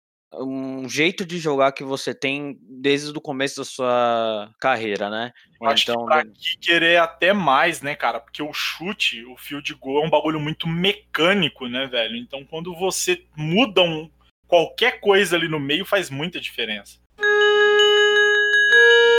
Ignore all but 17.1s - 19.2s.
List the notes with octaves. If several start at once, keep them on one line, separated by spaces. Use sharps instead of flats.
G#4 G#6
F#7
G#6
F#7
G#6
G#6
G#6
G#6
A#4 G#6
F#7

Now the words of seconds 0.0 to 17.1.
um jeito de jogar que você tem desde o começo da sua carreira, né? Eu acho Então, que pra kicker é até mais, né, cara? Porque o chute, o field goal é um bagulho muito mecânico, né, velho? Então quando você muda um, qualquer coisa ali no meio faz muita diferença.